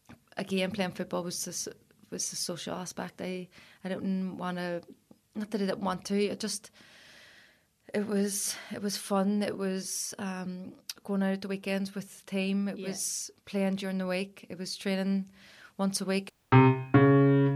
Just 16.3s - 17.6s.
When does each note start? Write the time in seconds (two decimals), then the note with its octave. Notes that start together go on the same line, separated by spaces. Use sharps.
16.52 C3
16.94 C#3